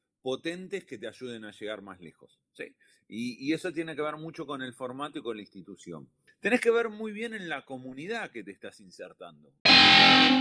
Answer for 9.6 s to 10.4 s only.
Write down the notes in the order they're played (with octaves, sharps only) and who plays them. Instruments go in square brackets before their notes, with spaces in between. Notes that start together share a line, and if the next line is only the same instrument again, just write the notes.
[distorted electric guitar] C4 G#5